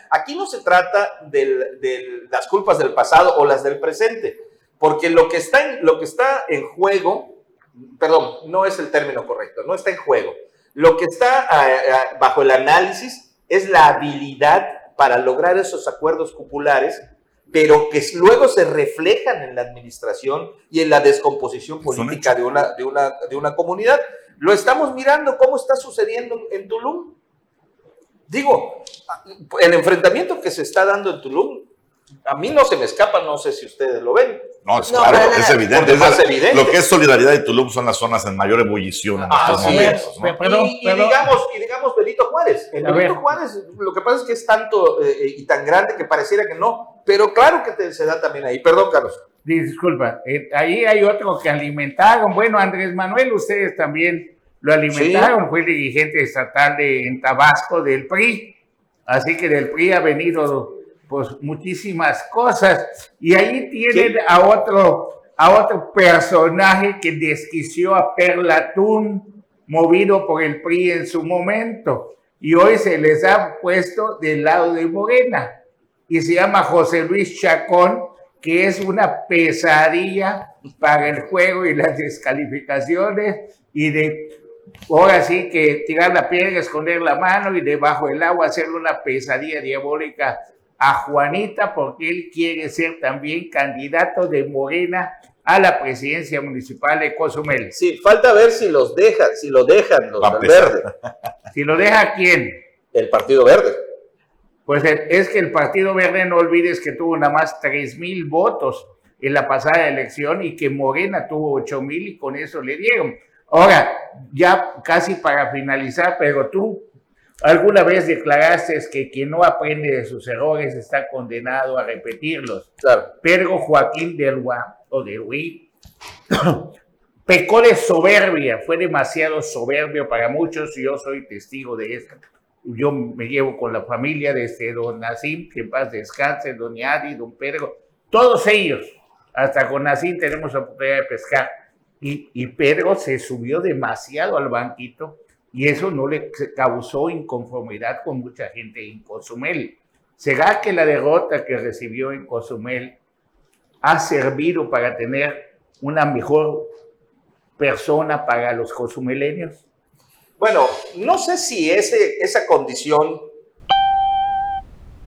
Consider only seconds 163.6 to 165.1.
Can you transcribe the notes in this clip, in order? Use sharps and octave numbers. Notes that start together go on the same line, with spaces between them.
G5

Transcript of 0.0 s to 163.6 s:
Aquí no se trata de las culpas del pasado o las del presente, porque lo que está en, lo que está en juego, perdón, no es el término correcto, no está en juego. Lo que está eh, eh, bajo el análisis es la habilidad para lograr esos acuerdos populares pero que luego se reflejan en la administración y en la descomposición política de una, de, una, de una comunidad. Lo estamos mirando cómo está sucediendo en Tulum. Digo, el enfrentamiento que se está dando en Tulum, a mí no se me escapa, no sé si ustedes lo ven. No, es claro, es evidente. Lo que es solidaridad de Tulum son las zonas en mayor ebullición en estos momentos. y, digamos, y digamos Benito Juárez. En Benito Juárez, lo que pasa es que es tanto eh, eh, y tan grande que pareciera que no, pero claro que se da también ahí. Perdón, Carlos. Disculpa, eh, ahí hay otro que alimentaron. Bueno, Andrés Manuel, ustedes también lo alimentaron. Fue dirigente estatal de, en Tabasco del PRI. Así que del PRI ha venido pues muchísimas cosas. Y ahí tienen a otro, a otro personaje que desquició a Perlatún, movido por el PRI en su momento. Y hoy se les ha puesto del lado de Morena. Y se llama José Luis Chacón, que es una pesadilla para el juego y las descalificaciones y de ahora sí que tirar la piedra, esconder la mano y debajo del agua hacerle una pesadilla diabólica a Juanita porque él quiere ser también candidato de Morena a la presidencia municipal de Cozumel. Sí, falta ver si los dejan, si lo dejan los del verde. ¿Si lo deja quién? El Partido Verde. Pues es que el Partido Verde, no olvides que tuvo nada más 3 mil votos en la pasada elección y que Morena tuvo 8 mil y con eso le dieron. Ahora, ya casi para finalizar, pero tú Alguna vez declaraste que quien no aprende de sus errores está condenado a repetirlos. Claro. Pedro Joaquín del Gua, o de Huí, pecó de soberbia, fue demasiado soberbio para muchos y yo soy testigo de esto. Yo me llevo con la familia de este don Nacim, que en paz descanse, don don Pedro, todos ellos, hasta con Nacim tenemos la oportunidad de pescar. Y, y Pedro se subió demasiado al banquito y eso no le causó inconformidad con mucha gente en Cozumel. ¿Será que la derrota que recibió en Cozumel ha servido para tener una mejor persona paga los consumilenios? Bueno, no sé si esa condición,